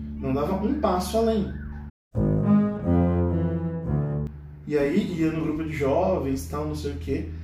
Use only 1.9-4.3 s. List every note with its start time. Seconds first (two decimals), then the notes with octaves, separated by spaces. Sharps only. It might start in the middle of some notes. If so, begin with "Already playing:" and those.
2.14 G#1
2.46 G#3
2.83 F2
3.31 E3
3.85 D2